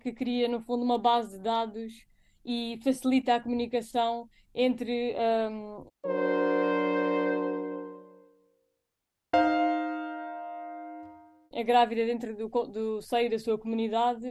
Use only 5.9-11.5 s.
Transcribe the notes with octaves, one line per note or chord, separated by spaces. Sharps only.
F#3 D4 A#4 C5
D#4 C5 F5